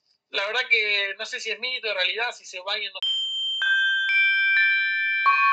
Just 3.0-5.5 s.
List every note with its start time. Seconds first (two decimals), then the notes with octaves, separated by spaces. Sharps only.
3.02 G7
3.62 G6
4.09 D7
4.57 A6
5.26 C#6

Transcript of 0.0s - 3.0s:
La verdad que no sé si es mito de realidad, si se bañan o no